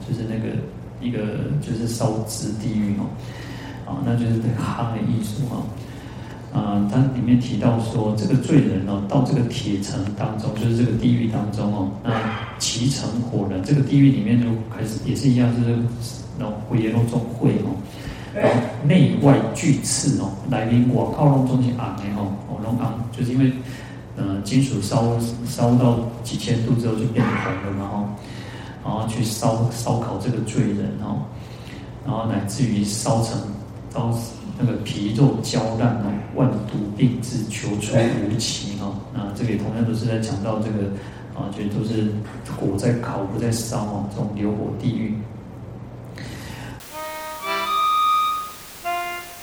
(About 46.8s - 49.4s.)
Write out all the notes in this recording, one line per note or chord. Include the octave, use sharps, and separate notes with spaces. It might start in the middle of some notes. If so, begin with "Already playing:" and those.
D#4
G3 E4 D6
D6 D#6
F4 F5